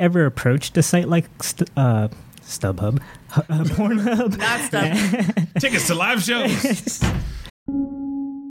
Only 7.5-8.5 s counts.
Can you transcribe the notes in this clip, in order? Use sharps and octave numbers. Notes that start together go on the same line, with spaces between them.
C#4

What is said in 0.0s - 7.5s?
ever approached a site like St- uh, StubHub, uh, Pornhub? That stuff. Tickets to live shows.